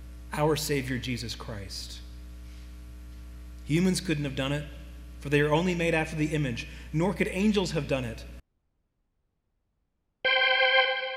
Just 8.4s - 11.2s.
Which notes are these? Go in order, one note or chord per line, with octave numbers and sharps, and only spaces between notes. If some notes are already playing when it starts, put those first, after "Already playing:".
C5 G5 C6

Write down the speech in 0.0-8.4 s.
our Savior Jesus Christ? Humans couldn't have done it, for they are only made after the image, nor could angels have done it,